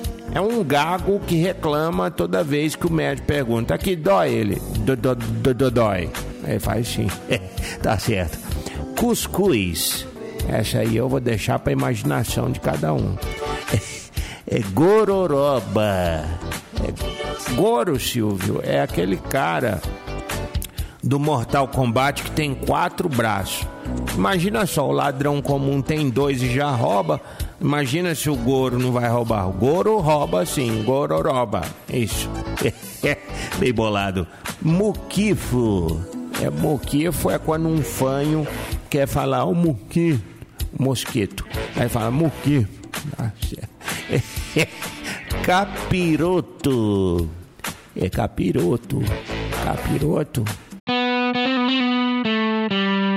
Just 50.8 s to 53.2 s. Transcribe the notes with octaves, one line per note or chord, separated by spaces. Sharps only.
B3
B3
C4
B3
C4
B3
A3
G3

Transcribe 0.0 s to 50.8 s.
é um gago que reclama toda vez que o médico pergunta: aqui dói ele? Dodói. Aí faz sim. tá certo. Cuscuz. Essa aí eu vou deixar para imaginação de cada um. É gororoba. É Goro, Silvio, é aquele cara do Mortal Kombat que tem quatro braços. Imagina só, o ladrão comum tem dois e já rouba. Imagina se o Goro não vai roubar. O Goro rouba sim, Goro rouba. Isso. Bem bolado. Muquifo. É, muquifo é quando um fanho quer falar o muqui, mosquito. Aí fala muqui. Capiroto. É capiroto. Capiroto.